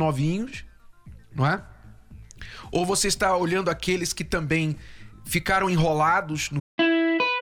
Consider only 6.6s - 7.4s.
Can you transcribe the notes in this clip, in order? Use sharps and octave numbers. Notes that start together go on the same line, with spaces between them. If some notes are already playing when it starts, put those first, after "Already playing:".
E4
B4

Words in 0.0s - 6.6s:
novinhos, não é? Ou você está olhando aqueles que também ficaram enrolados no